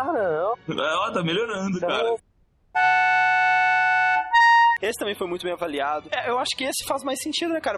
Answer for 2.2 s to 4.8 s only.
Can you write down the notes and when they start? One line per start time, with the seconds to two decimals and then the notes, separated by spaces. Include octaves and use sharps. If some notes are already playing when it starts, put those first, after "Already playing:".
2.75 F#5 A5
4.33 A#5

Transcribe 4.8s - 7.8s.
Esse também foi muito bem avaliado. É, eu acho que esse faz mais sentido, né, cara?